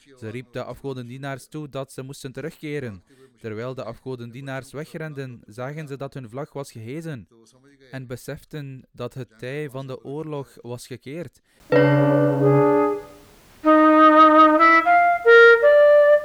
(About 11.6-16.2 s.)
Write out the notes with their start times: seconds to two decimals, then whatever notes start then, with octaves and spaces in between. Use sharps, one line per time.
11.72 C#3 D4 B4 C#5
12.39 D4 G#4
13.64 D#4
14.58 E4
14.85 F5
15.24 A#4
15.62 D5